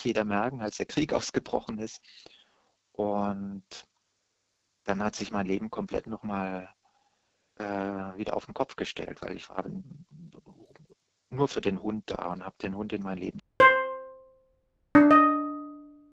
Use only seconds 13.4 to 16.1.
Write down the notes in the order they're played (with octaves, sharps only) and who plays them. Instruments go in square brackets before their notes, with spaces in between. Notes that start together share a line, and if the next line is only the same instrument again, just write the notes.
[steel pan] C5
D4
D#5